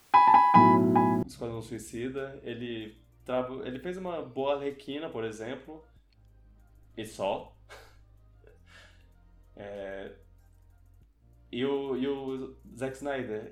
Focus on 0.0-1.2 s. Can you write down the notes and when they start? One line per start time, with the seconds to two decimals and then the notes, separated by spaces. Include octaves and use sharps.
0.14 G#5 B5
0.27 A5
0.34 G#5 B5
0.54 B1 A2 F#3 G#5 B5
0.96 G#5 B5